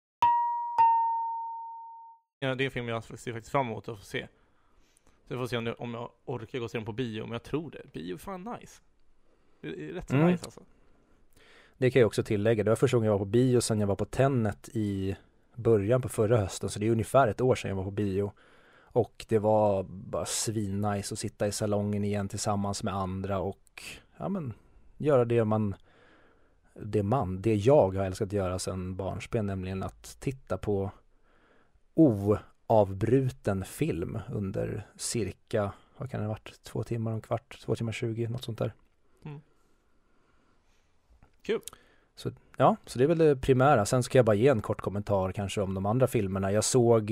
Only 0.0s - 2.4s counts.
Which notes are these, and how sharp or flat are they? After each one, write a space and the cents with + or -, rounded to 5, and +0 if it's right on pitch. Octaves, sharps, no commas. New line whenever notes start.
A#5 +30
A#5 -30